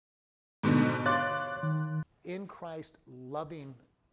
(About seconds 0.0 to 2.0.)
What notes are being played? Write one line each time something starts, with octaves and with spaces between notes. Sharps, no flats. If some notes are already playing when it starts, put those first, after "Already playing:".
G#2 B2 D3
C#5 F5 C6 D6 F#6 A6
D#3